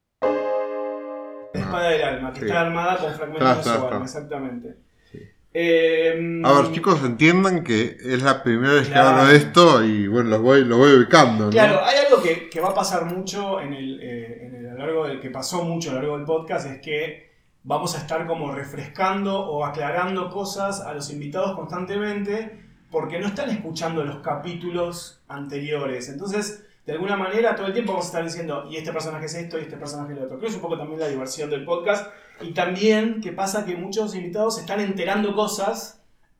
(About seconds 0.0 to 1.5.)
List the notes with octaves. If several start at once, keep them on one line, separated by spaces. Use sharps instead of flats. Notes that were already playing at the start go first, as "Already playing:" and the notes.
D4 G#4 C5 D#5